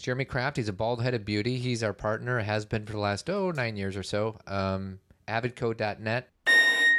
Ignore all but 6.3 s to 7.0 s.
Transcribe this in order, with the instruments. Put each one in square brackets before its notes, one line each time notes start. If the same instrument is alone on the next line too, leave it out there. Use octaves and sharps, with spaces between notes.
[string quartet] A#6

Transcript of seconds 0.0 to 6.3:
Jeremy Kraft, he's a bald headed beauty. He's our partner, has been for the last, oh, nine years or so. Um, avidco.net.